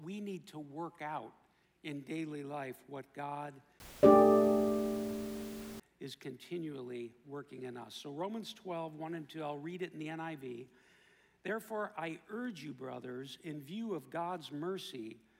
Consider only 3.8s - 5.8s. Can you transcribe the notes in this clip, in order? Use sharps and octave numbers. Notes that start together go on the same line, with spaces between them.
A3 D4 G4 G#4 D5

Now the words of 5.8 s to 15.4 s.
is continually working in us. So Romans 12, 1 and 2, I'll read it in the NIV. Therefore, I urge you, brothers, in view of God's mercy,